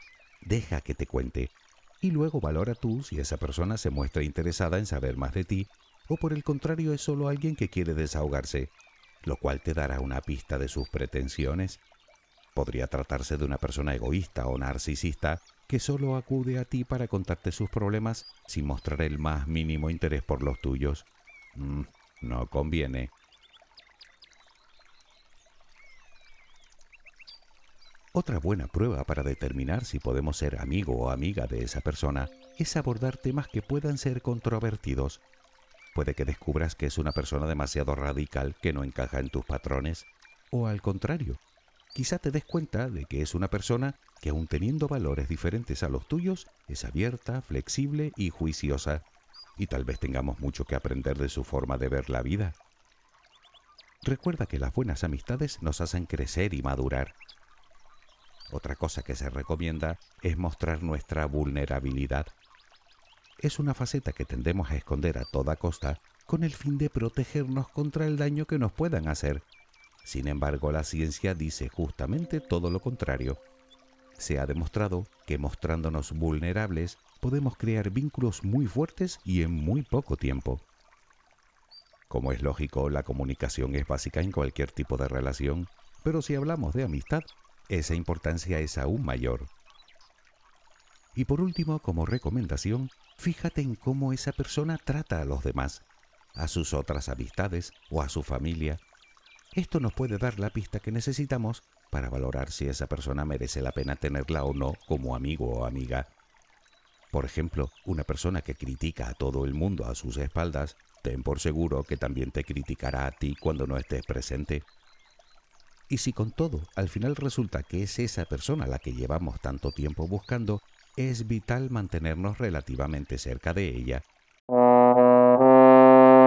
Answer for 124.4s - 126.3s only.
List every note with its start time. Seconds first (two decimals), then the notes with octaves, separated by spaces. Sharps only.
124.51 B2
124.95 B2
125.38 C3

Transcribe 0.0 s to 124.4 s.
Deja que te cuente. Y luego valora tú si esa persona se muestra interesada en saber más de ti o por el contrario es solo alguien que quiere desahogarse, lo cual te dará una pista de sus pretensiones. Podría tratarse de una persona egoísta o narcisista que solo acude a ti para contarte sus problemas sin mostrar el más mínimo interés por los tuyos. Mm, no conviene. Otra buena prueba para determinar si podemos ser amigo o amiga de esa persona es abordar temas que puedan ser controvertidos. Puede que descubras que es una persona demasiado radical que no encaja en tus patrones, o al contrario, quizá te des cuenta de que es una persona que aun teniendo valores diferentes a los tuyos, es abierta, flexible y juiciosa, y tal vez tengamos mucho que aprender de su forma de ver la vida. Recuerda que las buenas amistades nos hacen crecer y madurar. Otra cosa que se recomienda es mostrar nuestra vulnerabilidad. Es una faceta que tendemos a esconder a toda costa con el fin de protegernos contra el daño que nos puedan hacer sin embargo, la ciencia dice justamente todo lo contrario. Se ha demostrado que mostrándonos vulnerables podemos crear vínculos muy fuertes y en muy poco tiempo. Como es lógico, la comunicación es básica en cualquier tipo de relación, pero si hablamos de amistad, esa importancia es aún mayor. Y por último, como recomendación, fíjate en cómo esa persona trata a los demás, a sus otras amistades o a su familia esto nos puede dar la pista que necesitamos para valorar si esa persona merece la pena tenerla o no como amigo o amiga. Por ejemplo, una persona que critica a todo el mundo a sus espaldas, ten por seguro que también te criticará a ti cuando no estés presente. Y si con todo al final resulta que es esa persona la que llevamos tanto tiempo buscando, es vital mantenernos relativamente cerca de ella,